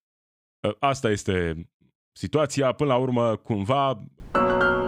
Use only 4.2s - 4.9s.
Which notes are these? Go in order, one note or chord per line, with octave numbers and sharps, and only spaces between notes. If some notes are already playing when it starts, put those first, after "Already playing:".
B2 F#3 A#3 C#4 E6 F#6
F#6
F6 G6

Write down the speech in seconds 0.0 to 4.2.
Uh, asta este situația, până la urmă, cumva